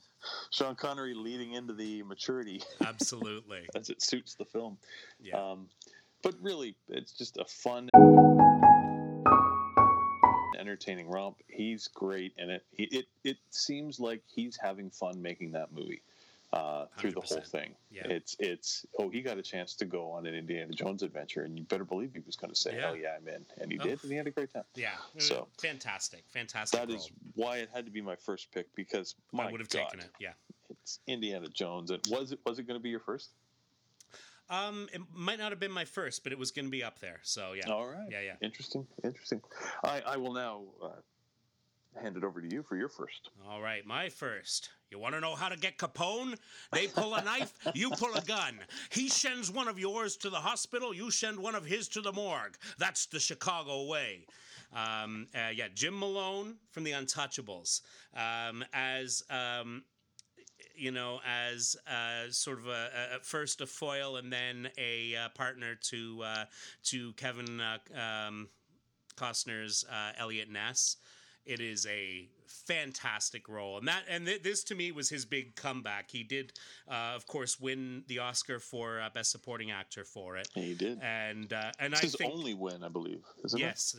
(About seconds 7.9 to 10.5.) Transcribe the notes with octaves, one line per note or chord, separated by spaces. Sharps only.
D#3 G#3 B3 F#5
F#5
G#5
G#5
D#6
C#6
C#6
B5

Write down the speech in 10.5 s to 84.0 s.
entertaining romp. He's great in it. He, it it seems like he's having fun making that movie uh, through the whole thing. Yeah. It's it's oh, he got a chance to go on an Indiana Jones adventure, and you better believe he was going to say, Yeah. "Hell yeah, I'm in," and he Oh. did, and he had a great time. yeah. so- fantastic, fantastic. That is role. why it had to be my first pick because my I would have taken it. Yeah. It's Indiana Jones. And was it was it going to be your first? Um, it might not have been my first, but it was going to be up there. So yeah. All right. Yeah, yeah. Interesting. Interesting. I, I will now uh, hand it over to you for your first. All right, my first. You want to know how to get Capone? They pull a knife, you pull a gun. He sends one of yours to the hospital, you send one of his to the morgue. That's the Chicago way. Um, uh, yeah, Jim Malone from The Untouchables um, as. Um, you know, as uh, sort of a, a, first a foil and then a uh, partner to uh, to Kevin uh, um, Costner's uh, Eliot Ness. It is a fantastic role, and that and th- this to me was his big comeback. He did, uh, of course, win the Oscar for uh, best supporting actor for it, He did. and uh, and It's I his think only win, I believe. Yes,